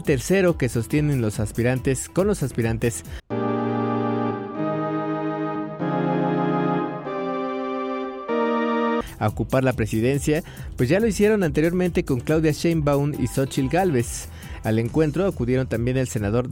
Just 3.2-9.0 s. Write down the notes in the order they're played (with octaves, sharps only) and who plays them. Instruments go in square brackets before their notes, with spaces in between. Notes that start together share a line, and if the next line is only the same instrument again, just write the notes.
[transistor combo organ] A#2 G#3 D4 G4
D#3 G#3 D#4
D3 F3 C4 D#4 G#4
C4 G4 D5
A#3 D#4 A#4 D5